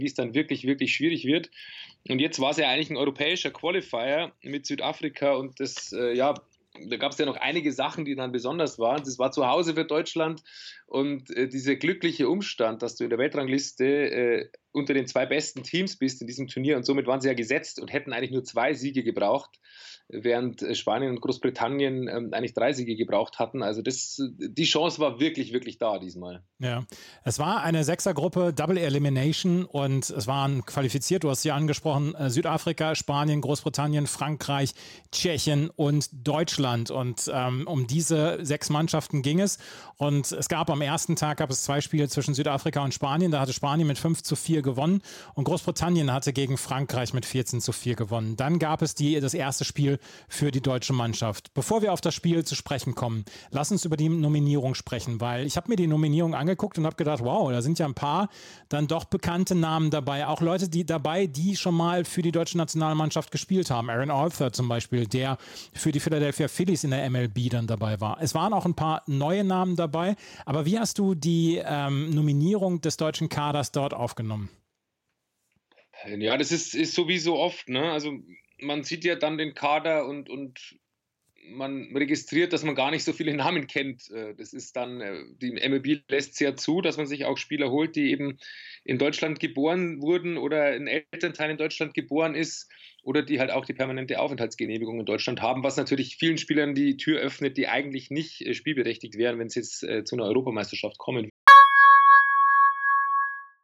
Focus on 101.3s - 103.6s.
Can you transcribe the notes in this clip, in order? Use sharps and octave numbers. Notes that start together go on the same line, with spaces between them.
C#6 G#6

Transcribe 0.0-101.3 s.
die es dann wirklich, wirklich schwierig wird. Und jetzt war es ja eigentlich ein europäischer Qualifier mit Südafrika und das, äh, ja, da gab es ja noch einige Sachen, die dann besonders waren. Das war zu Hause für Deutschland und äh, dieser glückliche Umstand, dass du in der Weltrangliste äh, unter den zwei besten Teams bist in diesem Turnier und somit waren sie ja gesetzt und hätten eigentlich nur zwei Siege gebraucht, während äh, Spanien und Großbritannien ähm, eigentlich drei Siege gebraucht hatten. Also das, die Chance war wirklich, wirklich da diesmal. Ja, es war eine Sechsergruppe, Double Elimination und es waren qualifiziert, du hast sie angesprochen, äh, Südafrika, Spanien, Großbritannien, Frankreich, Tschechien und Deutschland und ähm, um diese sechs Mannschaften ging es und es gab am ersten Tag gab es zwei Spiele zwischen Südafrika und Spanien, da hatte Spanien mit 5 zu 4 4 gewonnen und Großbritannien hatte gegen Frankreich mit 14 zu 4 gewonnen. Dann gab es die, das erste Spiel für die deutsche Mannschaft. Bevor wir auf das Spiel zu sprechen kommen, lass uns über die Nominierung sprechen, weil ich habe mir die Nominierung angeguckt und habe gedacht, wow, da sind ja ein paar dann doch bekannte Namen dabei, auch Leute die dabei, die schon mal für die deutsche Nationalmannschaft gespielt haben. Aaron Arthur zum Beispiel, der für die Philadelphia Phillies in der MLB dann dabei war. Es waren auch ein paar neue Namen dabei, aber wie hast du die ähm, Nominierung des deutschen Kaders dort aufgenommen? Ja, das ist, ist so wie so oft. Ne? Also man sieht ja dann den Kader und, und man registriert, dass man gar nicht so viele Namen kennt. Äh, das ist dann, äh, die MLB lässt sehr zu, dass man sich auch Spieler holt, die eben in Deutschland geboren wurden oder ein Elternteil in Deutschland geboren ist oder die halt auch die permanente Aufenthaltsgenehmigung in Deutschland haben, was natürlich vielen Spielern die Tür öffnet, die eigentlich nicht äh, spielberechtigt wären, wenn es jetzt zu einer Europameisterschaft kommen